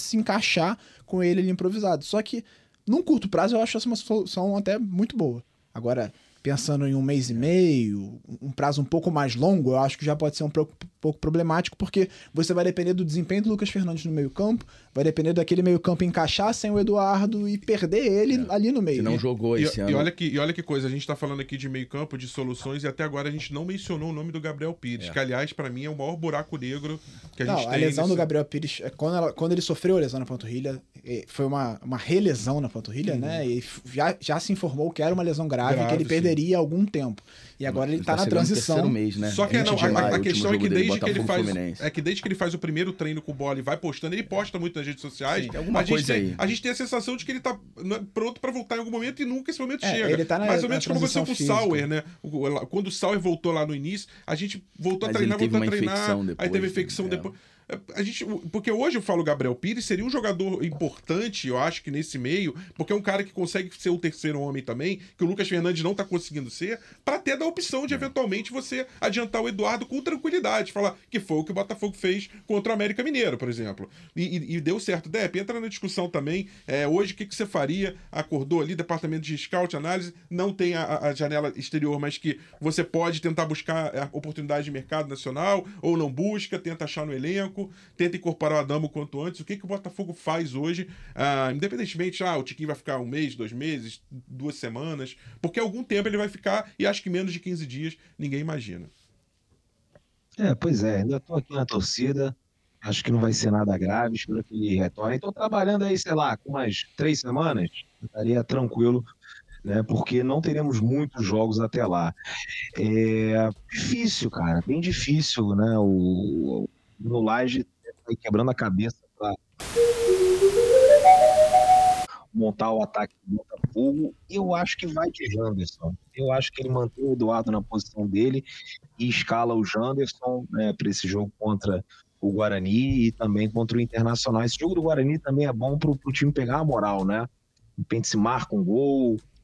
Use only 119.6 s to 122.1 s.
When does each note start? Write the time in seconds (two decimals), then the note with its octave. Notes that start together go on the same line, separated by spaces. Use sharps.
119.76 A#4
120.07 F#4
120.41 G4
120.56 A#4
120.68 A#4
120.72 C5
120.88 D5
121.04 F#5
121.20 D#5
121.36 D#5
121.53 F#5
121.68 F#5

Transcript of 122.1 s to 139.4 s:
montar o ataque do Botafogo. Eu acho que vai de Janderson. Eu acho que ele mantém o Eduardo na posição dele e escala o Janderson né, para esse jogo contra o Guarani e também contra o Internacional. Esse jogo do Guarani também é bom para o time pegar a moral, né? De repente se marca um gol,